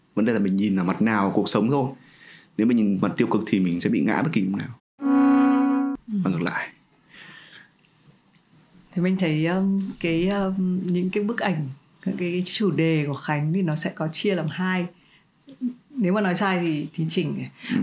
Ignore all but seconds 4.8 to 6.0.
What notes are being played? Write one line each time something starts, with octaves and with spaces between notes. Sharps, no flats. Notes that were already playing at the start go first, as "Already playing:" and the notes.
B3 C#4